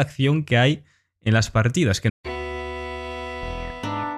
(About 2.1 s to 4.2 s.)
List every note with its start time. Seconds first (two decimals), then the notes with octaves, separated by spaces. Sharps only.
2.25 D2 B3 F#4 E5
3.42 E1
3.83 G#2 D4 A#5 E6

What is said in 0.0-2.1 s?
acción que hay en las partidas, que